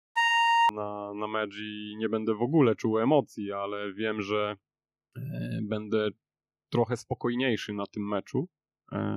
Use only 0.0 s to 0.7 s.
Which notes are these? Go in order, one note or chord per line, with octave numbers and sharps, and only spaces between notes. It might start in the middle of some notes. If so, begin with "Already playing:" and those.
A#5